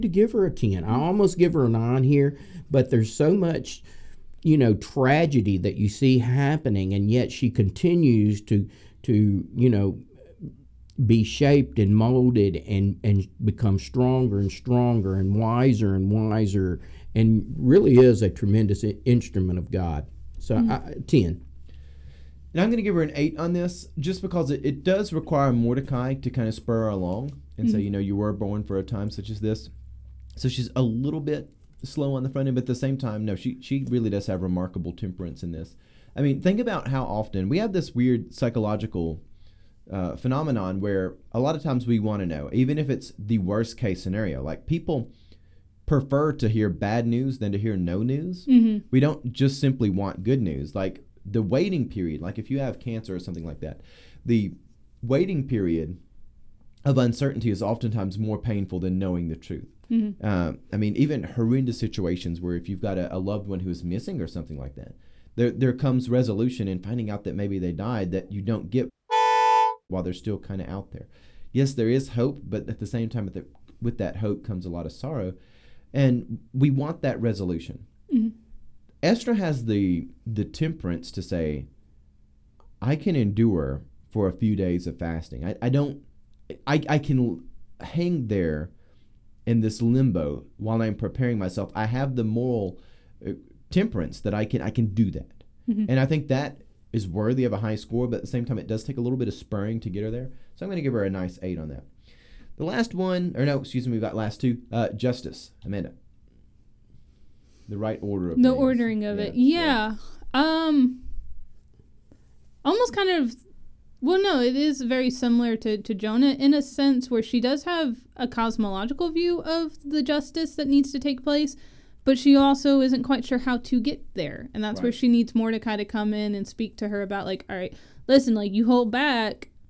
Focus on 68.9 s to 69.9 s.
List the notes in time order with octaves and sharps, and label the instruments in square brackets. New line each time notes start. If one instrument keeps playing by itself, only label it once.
[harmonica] A4 B4 A5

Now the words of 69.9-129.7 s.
while they're still kind of out there. Yes, there is hope, but at the same time, the, with that hope comes a lot of sorrow, and we want that resolution. Mm-hmm. Esther has the the temperance to say, I can endure for a few days of fasting. I, I don't, I, I can hang there in this limbo while I'm preparing myself. I have the moral uh, temperance that I can, I can do that. Mm-hmm. And I think that is worthy of a high score, but at the same time, it does take a little bit of spurring to get her there. So I'm going to give her a nice eight on that. The last one, or no, excuse me, we've got last two. Uh, justice, Amanda. The right order of the ordering of yeah. it. Yeah. yeah. Um almost kind of well no it is very similar to, to jonah in a sense where she does have a cosmological view of the justice that needs to take place but she also isn't quite sure how to get there and that's right. where she needs mordecai to come in and speak to her about like all right listen like you hold back